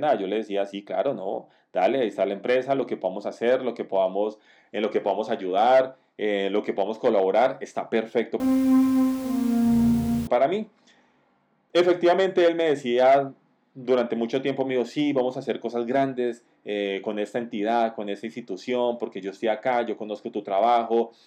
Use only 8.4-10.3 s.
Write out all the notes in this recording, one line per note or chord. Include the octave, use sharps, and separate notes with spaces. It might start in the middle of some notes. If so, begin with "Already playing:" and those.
Already playing: C4
A#3
F1 E2 C#3